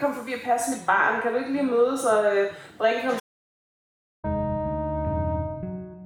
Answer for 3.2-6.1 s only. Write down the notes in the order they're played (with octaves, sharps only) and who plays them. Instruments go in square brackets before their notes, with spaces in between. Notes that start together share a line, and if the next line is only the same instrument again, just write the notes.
[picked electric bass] F1 D#2 G#3 [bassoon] D#4
[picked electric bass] D2
E1 G2 C#3
F#3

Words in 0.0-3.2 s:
komme forbi og passe mit barn, kan du ikke lige mødes og øh, drikke noget